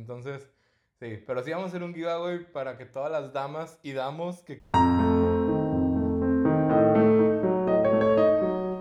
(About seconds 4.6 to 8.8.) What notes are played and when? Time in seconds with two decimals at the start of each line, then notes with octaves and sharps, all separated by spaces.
4.74 F2 A#5
4.99 A3
5.23 C4
5.48 D#3
5.72 F2
5.96 A3
6.22 C4
6.45 D#3
6.70 A2 D#5
6.95 A3
7.19 D#4
7.43 F#3
7.67 A2 D#5
7.85 C#5
7.92 A3
8.01 C#5
8.17 D#4 D#5
8.42 F#3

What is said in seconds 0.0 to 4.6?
Entonces, sí. Pero sí vamos a hacer un giveaway para que todas las damas y damos que